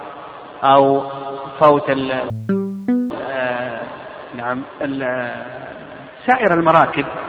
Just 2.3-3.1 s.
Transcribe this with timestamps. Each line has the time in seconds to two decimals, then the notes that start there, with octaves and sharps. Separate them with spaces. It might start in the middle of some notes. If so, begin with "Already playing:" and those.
Already playing: A2
2.49 G3
2.88 B3